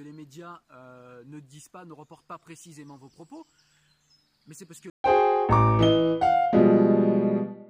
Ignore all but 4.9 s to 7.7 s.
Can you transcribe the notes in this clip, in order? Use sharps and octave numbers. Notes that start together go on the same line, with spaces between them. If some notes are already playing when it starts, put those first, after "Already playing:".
F#4 G#4 C5 G5
A1 A#5 D6
E3 D#5 G7
F5 F#5
B2 F3 G3 G#3